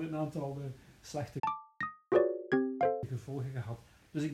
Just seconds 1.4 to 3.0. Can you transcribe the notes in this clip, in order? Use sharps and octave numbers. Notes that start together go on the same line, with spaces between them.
A5 D6
D#6 A#6
F4 F#4 G#4 B4 C#5 D5
C4 G4 G#6
A4 C5 F5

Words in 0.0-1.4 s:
een aantal uh, slechte